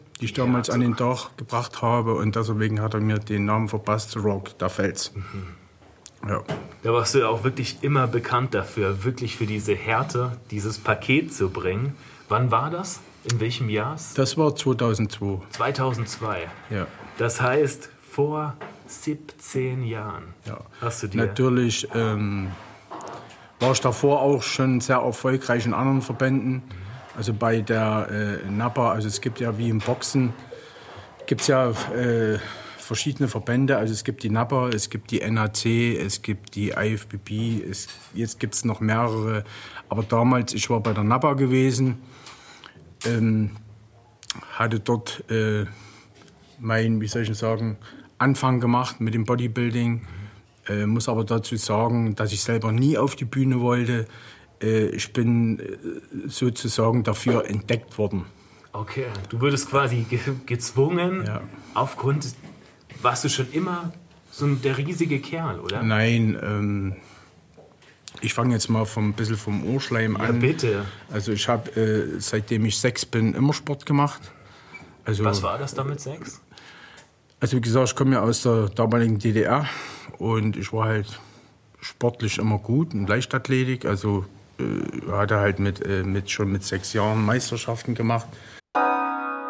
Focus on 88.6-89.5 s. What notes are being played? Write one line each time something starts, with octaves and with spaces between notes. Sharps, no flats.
B3 C#4 D#4 D#6